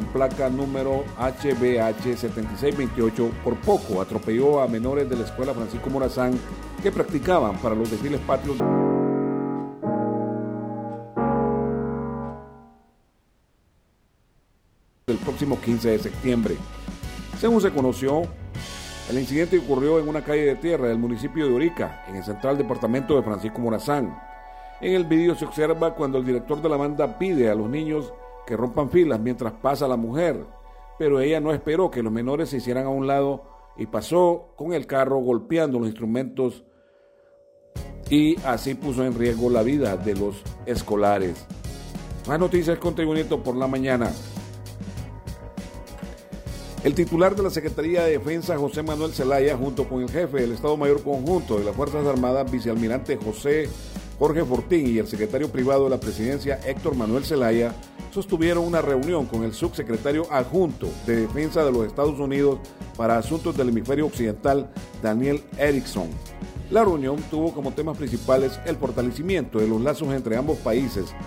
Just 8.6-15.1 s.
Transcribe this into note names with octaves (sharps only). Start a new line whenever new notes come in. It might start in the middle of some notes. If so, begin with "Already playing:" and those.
Already playing: C#3 F#3 A#3 D#4
A#2 G#3 D#4
C#2 C#3 A#3 C#4